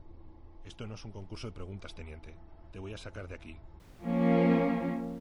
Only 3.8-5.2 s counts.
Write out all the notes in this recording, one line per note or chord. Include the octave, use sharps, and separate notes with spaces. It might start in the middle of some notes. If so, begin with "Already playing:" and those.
F3 A#3 C#4